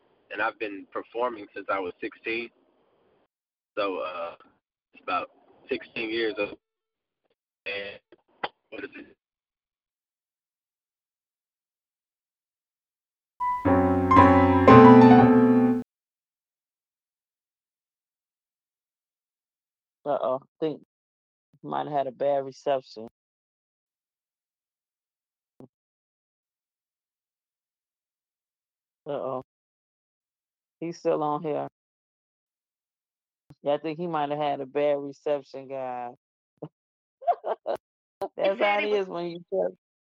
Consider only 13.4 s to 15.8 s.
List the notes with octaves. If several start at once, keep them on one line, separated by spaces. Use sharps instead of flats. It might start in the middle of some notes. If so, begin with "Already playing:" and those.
Already playing: B5
F#2 F#3 C4
C6
F#2 F#3 C4 B5
B2 A3 C4 C6
B5
A5
F#5
B2 A3 C4 G5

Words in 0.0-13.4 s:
and I've been performing since I was 16. So uh, it's about 16 years of, and what is it?